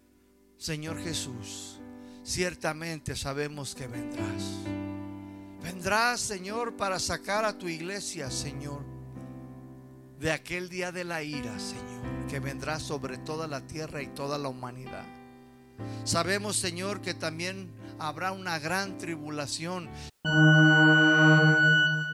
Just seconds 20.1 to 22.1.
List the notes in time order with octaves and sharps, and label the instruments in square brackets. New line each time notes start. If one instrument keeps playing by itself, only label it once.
[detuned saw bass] D#3 [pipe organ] F#6